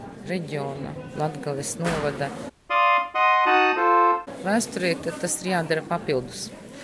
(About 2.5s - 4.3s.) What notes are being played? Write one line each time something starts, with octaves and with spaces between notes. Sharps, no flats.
D5 F5 C6 D#6
D#5 F#5 C6 D#6
D#4 F#4 F#5 A5 D#6 F#6
F4 A4 C5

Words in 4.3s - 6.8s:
vēsturē, tad tas ir jādara papildus.